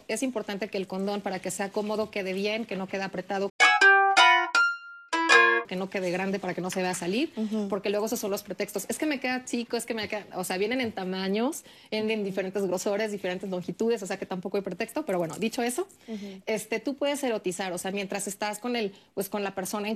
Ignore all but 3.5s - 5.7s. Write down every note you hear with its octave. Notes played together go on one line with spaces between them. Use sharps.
F#5 G#5 D6 E6
G4
F4 F#5 A#5 B5
F6
E4
A#3 C4 F4 C#5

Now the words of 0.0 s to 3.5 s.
Es importante que el condón, para que sea cómodo, quede bien, que no quede apretado,